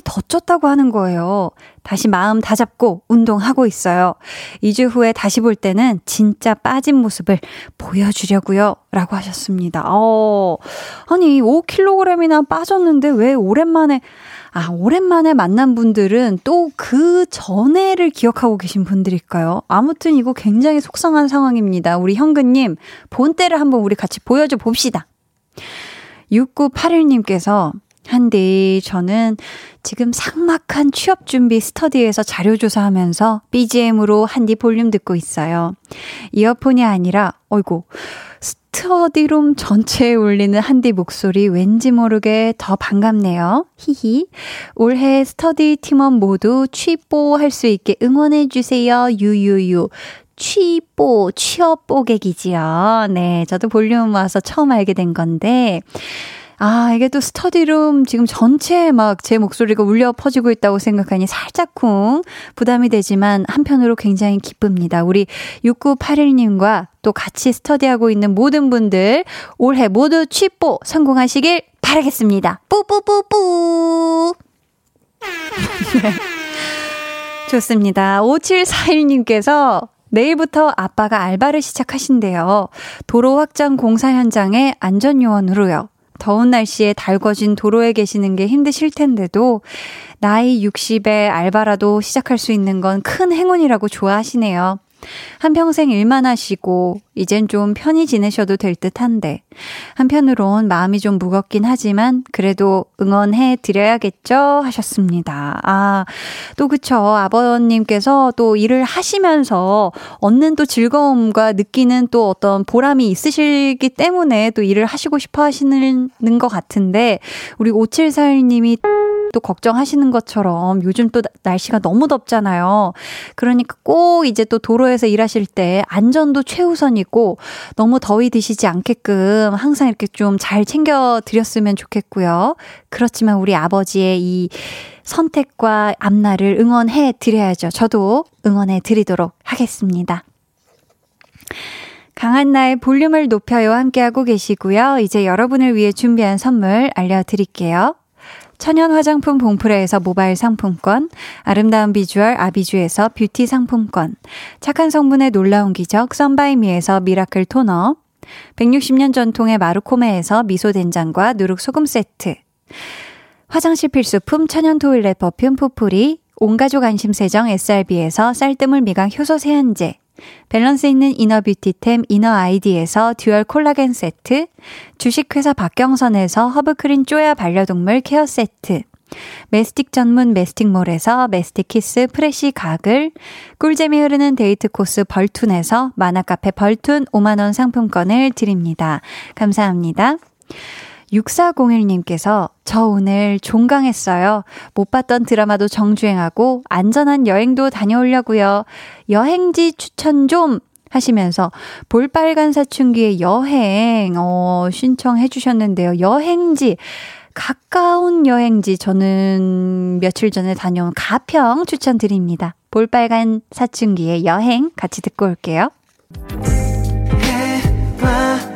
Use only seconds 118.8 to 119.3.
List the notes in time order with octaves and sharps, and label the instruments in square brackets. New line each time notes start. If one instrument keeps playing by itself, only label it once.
[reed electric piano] G#4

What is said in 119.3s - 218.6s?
또 걱정하시는 것처럼 요즘 또 날씨가 너무 덥잖아요. 그러니까 꼭 이제 또 도로에서 일하실 드실 때 안전도 최우선이고 너무 더위 드시지 않게끔 항상 이렇게 좀잘 챙겨 드렸으면 좋겠고요. 그렇지만 우리 아버지의 이 선택과 앞날을 응원해 드려야죠. 저도 응원해 드리도록 하겠습니다. 강한나의 볼륨을 높여요 함께하고 계시고요. 이제 여러분을 위해 준비한 선물 알려드릴게요. 천연 화장품 봉프레에서 모바일 상품권, 아름다운 비주얼 아비주에서 뷰티 상품권, 착한 성분의 놀라운 기적 썬바이미에서 미라클 토너, 160년 전통의 마루코메에서 미소된장과 누룩소금 세트, 화장실 필수품 천연 toilet perfume 푸푸리, 온가족 안심세정 SRB에서 쌀뜨물 미강 효소 세안제, 밸런스 있는 inner beauty템 이너 아이디에서 dual 콜라겐 세트, 주식회사 박경선에서 허브크린 쪼야 반려동물 케어 세트, 메스틱 전문 메스틱몰에서 메스틱 키스 프레시 가글, 꿀잼이 흐르는 데이트 코스 벌툰에서 만화카페 벌툰 5만원 상품권을 드립니다. 감사합니다. 6401님께서 저 오늘 종강했어요. 못 봤던 드라마도 정주행하고 안전한 여행도 다녀오려고요. 여행지 추천 좀 하시면서 볼빨간 사춘기의 여행 어 신청해 주셨는데요. 여행지 가까운 여행지 저는 며칠 전에 다녀온 가평 추천드립니다. 볼빨간 사춘기의 여행 같이 듣고 올게요. 해와